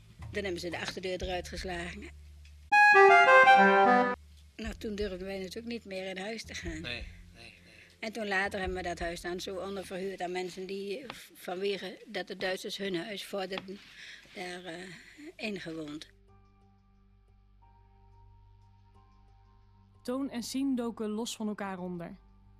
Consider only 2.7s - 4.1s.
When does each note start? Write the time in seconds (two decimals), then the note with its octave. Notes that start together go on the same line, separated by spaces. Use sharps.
2.72 G#5
2.95 G4
3.10 F5
3.27 C5
3.46 G5
3.58 G3
3.85 B3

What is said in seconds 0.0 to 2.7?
dan hebben ze de achterdeur eruit geslagen.